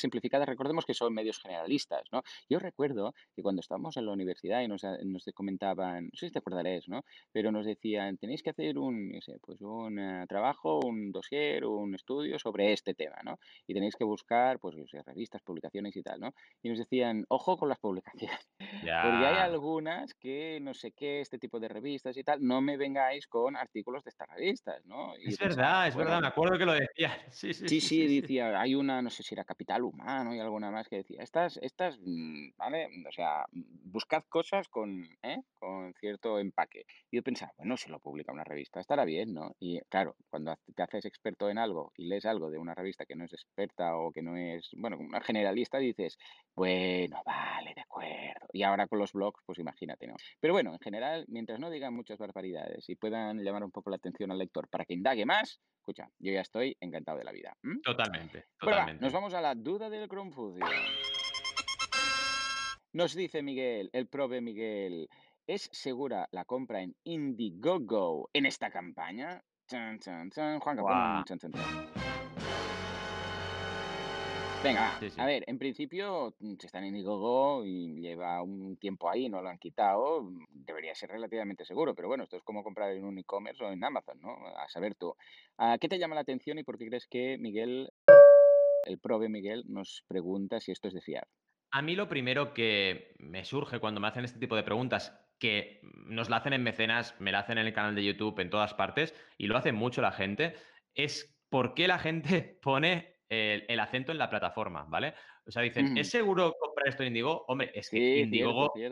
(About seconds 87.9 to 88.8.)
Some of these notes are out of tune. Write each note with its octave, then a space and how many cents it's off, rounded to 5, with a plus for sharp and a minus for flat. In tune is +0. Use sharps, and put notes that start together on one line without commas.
D5 -45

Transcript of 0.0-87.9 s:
simplificada, recordemos que son medios generalistas, ¿no? Yo recuerdo que cuando estábamos en la universidad y nos, nos comentaban, no sé si te acordarás, ¿no? Pero nos decían, tenéis que hacer un, sé, pues un eh, trabajo, un dossier, un estudio sobre este tema, ¿no? Y tenéis que buscar, pues, revistas, publicaciones y tal, ¿no? Y nos decían, ojo con las publicaciones, porque hay algunas que no sé qué, este tipo de revistas y tal, no me vengáis con artículos de estas revistas, ¿no? es verdad, es verdad, me acuerdo que lo decían. Sí, sí, sí. sí, decía, hay una, no sé si era Capital Humano y alguna más que decía, estas, estas, mm, ¿vale? O sea, buscad cosas con, ¿eh? con cierto empaque. Y yo pensaba, bueno, si lo publica una revista, estará bien, ¿no? Y claro, cuando te haces experto en algo y lees algo de una revista que no es experta o que no es, bueno, una generalista, dices, bueno, vale, de acuerdo. Y ahora con los blogs, pues imagínate, ¿no? Pero bueno, en general, mientras no digan muchas barbaridades y puedan llamar un poco la atención al lector para que indague más, escucha, yo ya estoy encantado de la vida. Totalmente, totalmente. nos vamos a la duda del Confucio. Nos dice Miguel, el prove Miguel, ¿es segura la compra en Indiegogo en esta campaña? Chan, chan, chan. Juan Venga, a ver, en principio, mm, si está en Indiegogo y lleva un tiempo ahí, no lo han quitado, mm, debería ser relativamente seguro, pero bueno, esto es como comprar en un e-commerce o en Amazon, ¿no? A saber tú. Ah, ¿Qué te llama la atención y por qué crees que Miguel,